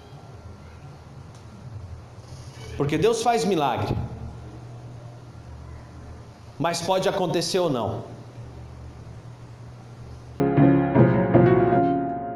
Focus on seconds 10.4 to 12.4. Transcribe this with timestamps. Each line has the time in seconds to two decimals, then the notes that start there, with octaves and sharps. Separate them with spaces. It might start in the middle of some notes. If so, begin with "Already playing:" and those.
Already playing: C#2 C#3 F3 G#3
10.57 C#2 C#3 F3
10.95 C2 A#2 F3 G#3
11.14 F#3
11.34 C2 A#2 F3
11.46 F#4
11.59 F4
11.72 C#3 F3 F4